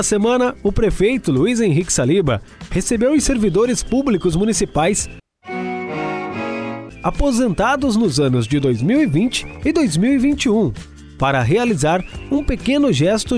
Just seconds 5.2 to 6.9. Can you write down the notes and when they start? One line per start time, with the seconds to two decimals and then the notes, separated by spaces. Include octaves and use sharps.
5.45 F#3 B3 F#4
5.88 D#3 G#3 C#4 F#4 A#4
6.31 A#2 A#3 C#4 E4 G#4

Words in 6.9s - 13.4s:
aposentados nos anos de 2020 e 2021 para realizar um pequeno gesto